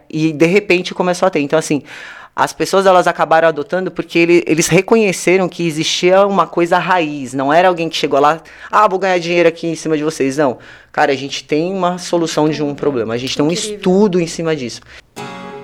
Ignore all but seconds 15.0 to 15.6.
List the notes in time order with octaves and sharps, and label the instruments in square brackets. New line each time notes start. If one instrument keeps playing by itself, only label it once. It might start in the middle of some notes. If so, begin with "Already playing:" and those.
[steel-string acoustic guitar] C#3 F#3 A#3 C#4 G#4